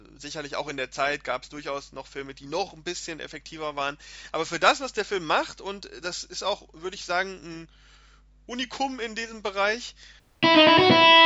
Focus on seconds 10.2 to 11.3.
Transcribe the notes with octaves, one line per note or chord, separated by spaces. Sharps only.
E4
D#4
E4
F#4
E4